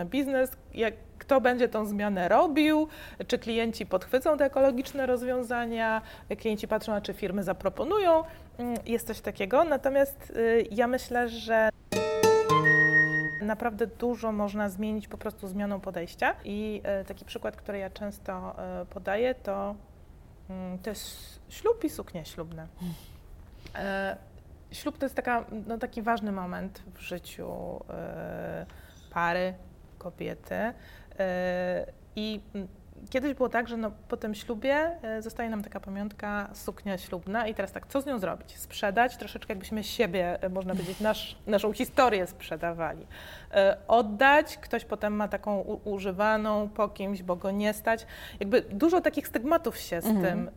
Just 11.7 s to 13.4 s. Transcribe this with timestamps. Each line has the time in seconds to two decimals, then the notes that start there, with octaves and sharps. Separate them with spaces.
11.92 A4 D#5
12.23 A4
12.49 D#3 C6
12.64 A#6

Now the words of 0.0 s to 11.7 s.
biznes. Jak, kto będzie tą zmianę robił? Czy klienci podchwycą te ekologiczne rozwiązania? Klienci patrzą, a czy firmy zaproponują. Mm, Jest coś takiego. Natomiast y, ja myślę, że